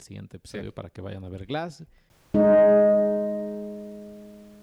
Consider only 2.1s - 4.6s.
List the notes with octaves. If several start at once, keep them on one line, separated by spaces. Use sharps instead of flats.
G#3 D#4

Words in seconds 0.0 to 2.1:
siguiente episodio, Sí. para que vayan a ver Glass.